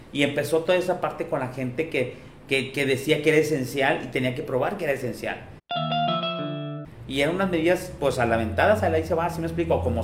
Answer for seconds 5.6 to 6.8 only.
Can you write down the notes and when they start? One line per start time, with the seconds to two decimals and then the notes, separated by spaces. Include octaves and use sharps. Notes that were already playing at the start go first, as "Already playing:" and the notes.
5.71 F5
5.76 D#2 E5
5.92 F5
6.08 F3 E5
6.23 E5
6.39 D3